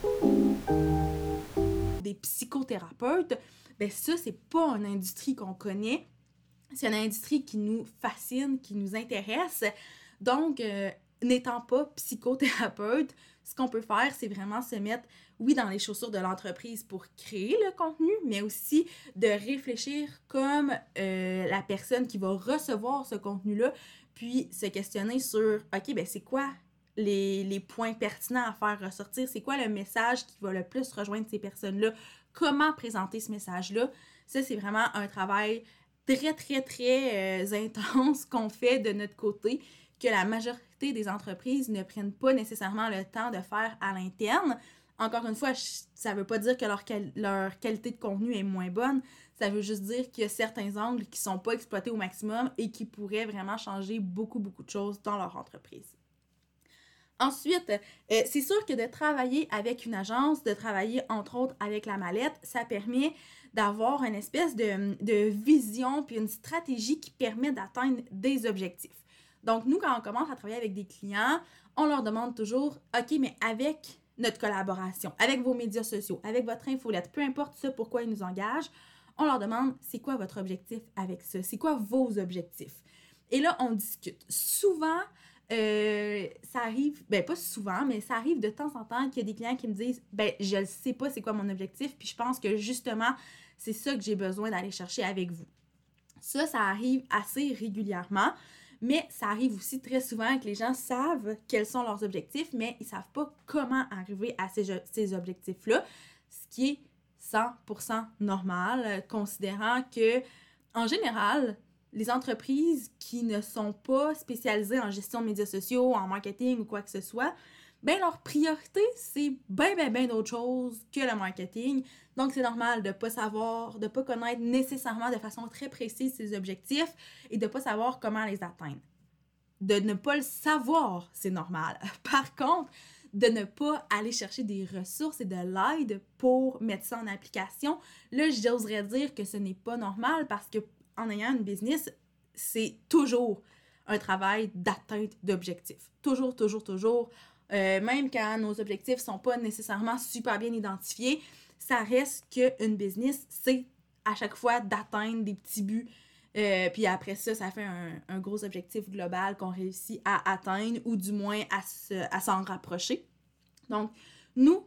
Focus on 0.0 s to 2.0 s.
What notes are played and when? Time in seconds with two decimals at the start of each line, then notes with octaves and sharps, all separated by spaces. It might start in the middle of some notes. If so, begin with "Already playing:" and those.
0.04 G#4 B4
0.22 G#3 C4 C#4 E4 G4 G#4
0.68 D2 D#3 D#4 G#4 A#4 G5
1.57 G1 F#2 E4 G4